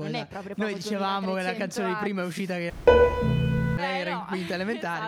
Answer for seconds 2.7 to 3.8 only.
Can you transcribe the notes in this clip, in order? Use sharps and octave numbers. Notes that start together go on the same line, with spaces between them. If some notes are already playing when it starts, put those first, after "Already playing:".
D2 B4
C3 E3 A3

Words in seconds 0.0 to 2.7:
non è proprio Noi poco dicevamo che la 2300 canzone di prima è uscita che